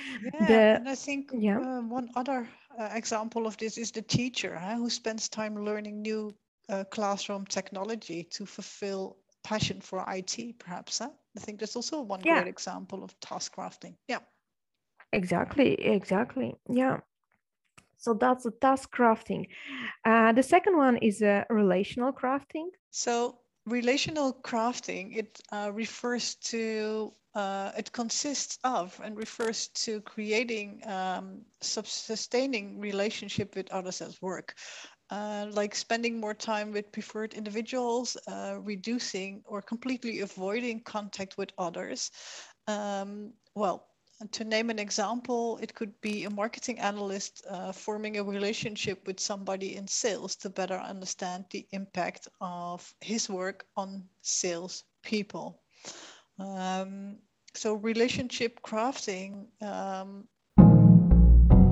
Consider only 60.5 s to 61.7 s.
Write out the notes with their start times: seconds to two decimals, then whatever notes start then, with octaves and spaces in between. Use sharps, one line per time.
60.58 A#2 D#3 F3 G#3
61.11 A#1
61.50 E1 F2 B2 F#3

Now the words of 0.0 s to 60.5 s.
yeah the, and i think yeah. Uh, one other uh, example of this is the teacher huh, who spends time learning new uh, classroom technology to fulfill passion for IT, perhaps. Huh? I think that's also one yeah. great example of task crafting. Yeah. Exactly. Exactly. Yeah. So that's the task crafting. Uh, the second one is uh, relational crafting. So relational crafting it uh, refers to uh, it consists of and refers to creating um, sustaining relationship with others at work uh, like spending more time with preferred individuals uh, reducing or completely avoiding contact with others um, well to name an example, it could be a marketing analyst uh, forming a relationship with somebody in sales to better understand the impact of his work on sales people. Um, so relationship crafting, um,